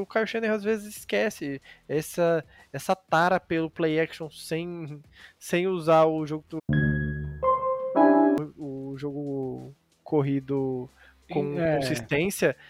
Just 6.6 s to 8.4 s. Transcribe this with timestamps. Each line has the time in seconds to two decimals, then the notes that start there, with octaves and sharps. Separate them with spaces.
6.69 D2 G#6
7.43 C5 C6
7.95 C#4 D4 E4 G4 G#5